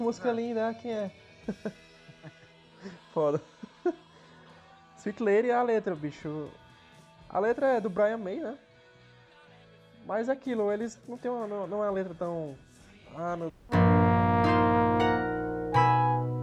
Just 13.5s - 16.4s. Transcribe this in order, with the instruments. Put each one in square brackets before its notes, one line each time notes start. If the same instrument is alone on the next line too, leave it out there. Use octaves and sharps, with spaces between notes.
[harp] A#1 G2 [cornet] A#3
[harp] D#4 F4 C5
A#4 F#5
[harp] B2 B5 E6 [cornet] G#5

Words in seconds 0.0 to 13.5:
música É. linda, ah, quem é? Foda. Sweet Lady é a letra, bicho. A letra é do Brian May, né? Mas é aquilo, eles não tem uma, não, não é uma letra tão. Ah, meu